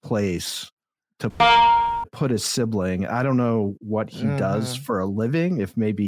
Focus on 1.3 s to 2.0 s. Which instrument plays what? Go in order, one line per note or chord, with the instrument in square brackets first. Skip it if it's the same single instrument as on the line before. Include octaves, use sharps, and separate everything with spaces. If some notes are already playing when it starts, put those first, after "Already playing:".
[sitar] A#3